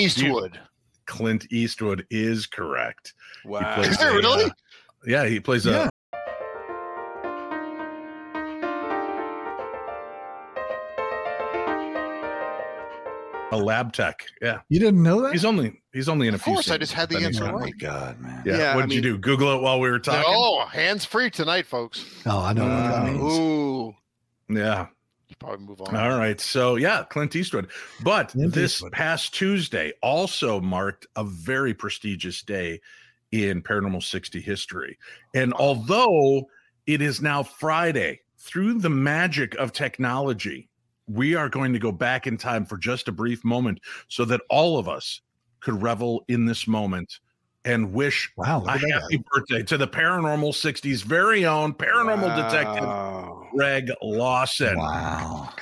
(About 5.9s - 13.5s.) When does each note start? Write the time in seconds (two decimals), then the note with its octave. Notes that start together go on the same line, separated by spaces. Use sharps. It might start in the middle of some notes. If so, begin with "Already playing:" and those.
6.13 D5 F5
6.27 C5 D#5
6.40 A4 C5
6.54 G4 A#4
6.69 F4 A4
6.96 G4 A#4
7.15 G4
7.24 D4 F4
7.51 D#4
7.79 D#4
8.35 D#4
8.62 D4 F4
8.83 A4
8.90 D#4 G4
9.08 G4
9.17 F4 A4
9.45 G4 A#4
9.59 A4 C5
9.74 A4 C5
9.88 D5 F5
10.56 C5 D#5
10.70 C5 D#5
10.98 A4 C5
11.11 C5 D#5
11.25 D5 F5
11.40 A4 C5
11.53 F4 A4
11.67 D#4 G4
11.95 C5 D#5
12.23 A#4 D5
12.41 C5 D#5
12.59 C5 D#5
12.78 A#4 D5
13.06 A4 C5
13.33 G4 A#4